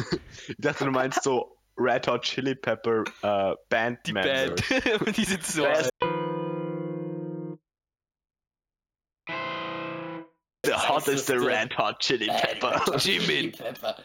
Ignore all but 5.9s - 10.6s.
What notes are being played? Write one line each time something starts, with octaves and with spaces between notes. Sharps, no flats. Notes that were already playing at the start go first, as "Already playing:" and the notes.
D#3 F3 B4
E3 C5